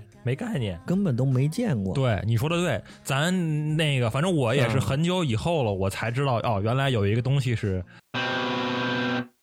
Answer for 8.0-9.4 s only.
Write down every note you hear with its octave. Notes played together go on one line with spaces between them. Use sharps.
B2 C4